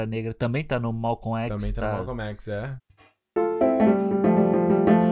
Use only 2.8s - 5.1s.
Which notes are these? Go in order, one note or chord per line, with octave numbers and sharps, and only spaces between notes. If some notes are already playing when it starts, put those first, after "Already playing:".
F4 A4
C4 E4
A3
G3
G3
F3 A3
G3
F3
G3
F3 A3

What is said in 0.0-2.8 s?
Negra, também tá no Malcolm X. também tá tá... no Malcolm X, é.